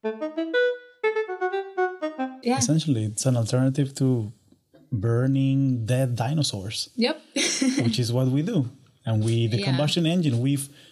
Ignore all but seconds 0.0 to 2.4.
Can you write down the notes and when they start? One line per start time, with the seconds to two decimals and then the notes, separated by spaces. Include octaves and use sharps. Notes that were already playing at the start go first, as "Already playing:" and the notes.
0.05 A3
0.21 D#4
0.37 E4
0.54 B4
1.04 A4
1.16 A4
1.29 F#4
1.41 F#4
1.52 G4
1.78 F#4
2.02 D#4
2.19 C4